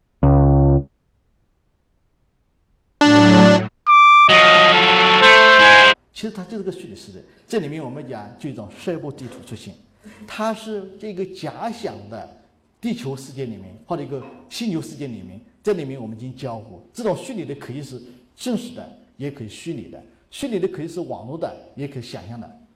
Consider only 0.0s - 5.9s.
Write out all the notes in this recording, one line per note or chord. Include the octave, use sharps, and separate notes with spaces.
C#2
A2 F#3 D4
D6
F3 F#3 D#5
A4
A3 C5
G#3 E4 G#5